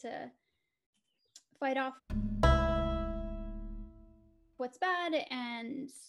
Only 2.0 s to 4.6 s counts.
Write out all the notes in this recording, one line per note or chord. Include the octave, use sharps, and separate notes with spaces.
D1 G#3
C2 E4